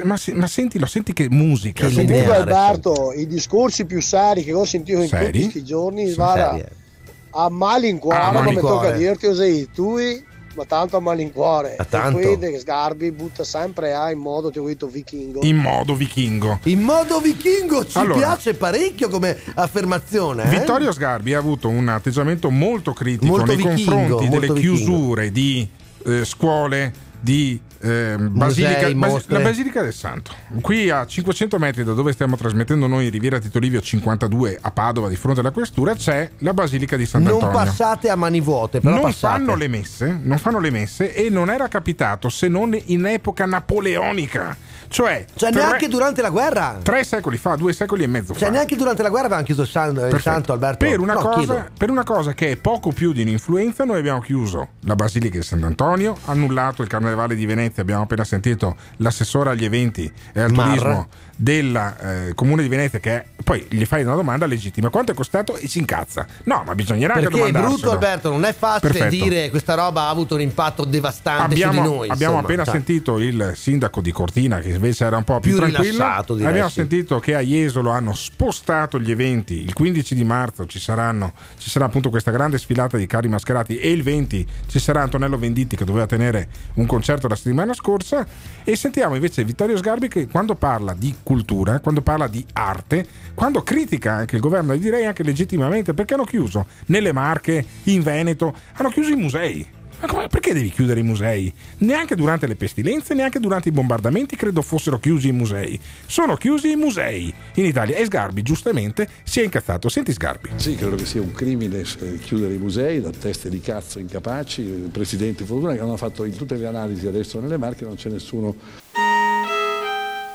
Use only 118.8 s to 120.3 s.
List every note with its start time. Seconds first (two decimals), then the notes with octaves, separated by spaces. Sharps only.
118.95 G#3 A#5
119.46 G#4 E5
119.85 G5